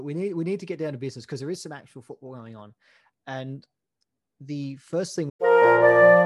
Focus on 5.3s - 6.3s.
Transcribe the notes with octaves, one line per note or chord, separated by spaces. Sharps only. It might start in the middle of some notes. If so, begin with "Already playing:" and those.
F3 A#4
A#2
F3 D5
F3